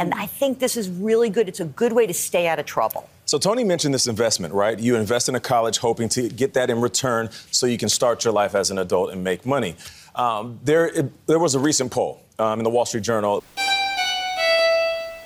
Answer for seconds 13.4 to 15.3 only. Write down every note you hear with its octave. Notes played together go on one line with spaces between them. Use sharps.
G5
F#5
E5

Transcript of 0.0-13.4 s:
And I think this is really good. It's a good way to stay out of trouble. So Tony mentioned this investment, right? You invest in a college hoping to get that in return so you can start your life as an adult and make money. Um, there, it, there was a recent poll um, in the Wall Street Journal.